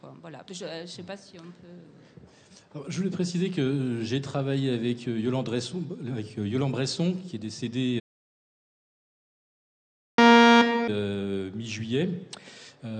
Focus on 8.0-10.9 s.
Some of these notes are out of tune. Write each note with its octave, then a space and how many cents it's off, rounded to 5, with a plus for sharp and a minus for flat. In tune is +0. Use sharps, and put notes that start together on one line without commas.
A#3 +10